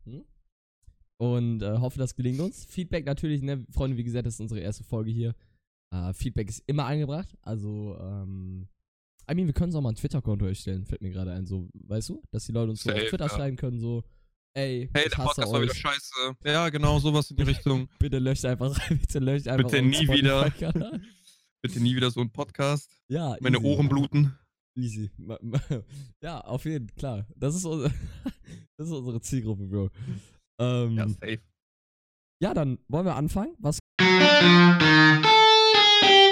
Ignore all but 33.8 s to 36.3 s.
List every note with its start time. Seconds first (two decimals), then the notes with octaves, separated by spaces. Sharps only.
34.00 F#3
34.20 D4
34.41 F3
34.81 D#3
35.25 A4
35.75 G#4
36.03 G4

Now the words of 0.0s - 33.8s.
Hm? Und äh, hoffe, das gelingt uns. Feedback natürlich, ne, Freunde, wie gesagt, das ist unsere erste Folge hier. Äh, Feedback ist immer angebracht. Also, ähm, I mean, wir können auch mal ein Twitter-Konto erstellen, fällt mir gerade ein, so, weißt du? Dass die Leute uns so auf Safe, Twitter ja. schreiben können, so, ey, Hey, der Podcast war euch. wieder scheiße. Ja, genau, sowas in die Richtung. Bitte löscht einfach, bitte löscht einfach Bitte nie wieder. Bitte nie wieder so ein Podcast. Ja, Meine easy. Ohren bluten. Easy. Ja, auf jeden Fall, klar. Das ist, unsere, das ist unsere Zielgruppe, Bro. Ähm, Ja, ja, safe. dann wollen wir anfangen. Was